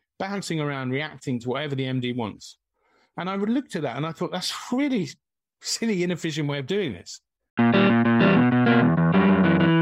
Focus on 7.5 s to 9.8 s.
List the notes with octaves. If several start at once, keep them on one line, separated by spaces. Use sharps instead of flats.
A#2
A#2 G3
A#2
A#2
E2 G3
B2
B2
B2 A#3
E2
E2
F#2 G3
F#2
E3
E3